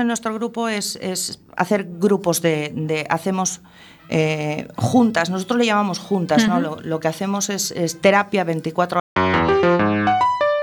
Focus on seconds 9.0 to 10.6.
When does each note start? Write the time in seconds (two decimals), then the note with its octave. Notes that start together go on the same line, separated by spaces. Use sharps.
9.16 F#2
9.34 E2
9.48 G4
9.63 F3
9.79 G#2
10.07 F#5
10.21 B5
10.41 D5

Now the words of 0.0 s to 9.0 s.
en nuestro grupo es, es hacer grupos de... de- hacemos eh, juntas, nosotros le llamamos juntas, ¿no? Lo, lo que hacemos es, es terapia 24